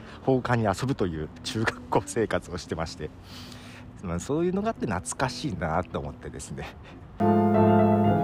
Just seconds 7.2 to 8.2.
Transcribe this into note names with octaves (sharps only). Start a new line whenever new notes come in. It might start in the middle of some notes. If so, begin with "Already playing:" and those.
Already playing: G#2 F3 A3 F5
G#2 F3 A3 E5
F5
E5
E5
C#3 E3 F5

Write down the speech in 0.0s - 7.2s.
放課に遊ぶという中学校生活をしてまして、まあ、そういうのがあって懐かしいなと思ってですね。